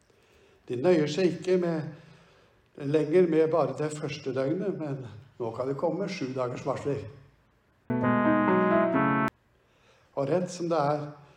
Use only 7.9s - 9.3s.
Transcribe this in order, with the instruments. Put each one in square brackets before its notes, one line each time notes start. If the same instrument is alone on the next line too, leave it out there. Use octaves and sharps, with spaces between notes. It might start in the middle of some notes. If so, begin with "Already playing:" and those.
Already playing: [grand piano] B2 A3
[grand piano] B2 [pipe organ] G#3
[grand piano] D#4
F#3
E4
[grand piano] C#3 [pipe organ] A3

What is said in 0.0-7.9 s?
De nøyer seg ikke med lenger med bare det første døgnet, men nå kan det komme sju dagers varsler.